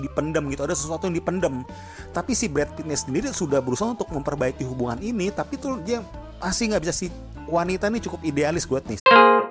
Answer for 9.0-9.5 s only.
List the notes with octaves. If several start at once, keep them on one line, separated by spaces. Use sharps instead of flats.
A#3 G#4 C5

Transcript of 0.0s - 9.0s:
dipendam gitu. Ada sesuatu yang dipendam tapi si Brad Pittnya sendiri sudah berusaha untuk memperbaiki hubungan ini tapi tuh dia masih nggak bisa. Si wanita ini cukup idealis buat nih.